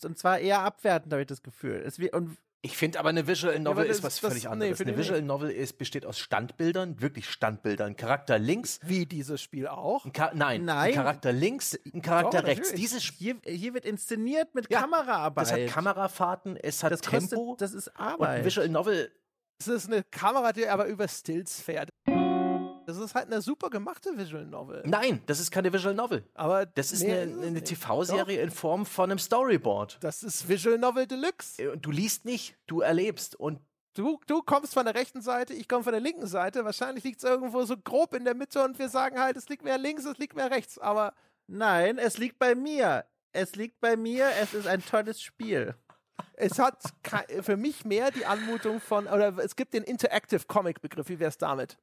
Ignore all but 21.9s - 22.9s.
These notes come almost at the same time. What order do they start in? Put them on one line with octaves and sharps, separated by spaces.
C#4 F4 F#3 F#4